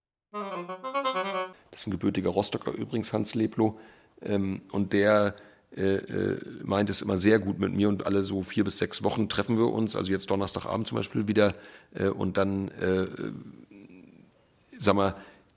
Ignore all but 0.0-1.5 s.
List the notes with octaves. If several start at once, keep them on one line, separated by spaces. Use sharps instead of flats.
G#3
G3
F#3
F3
F#3
C4
C#4
C4
F#3
G3
F#3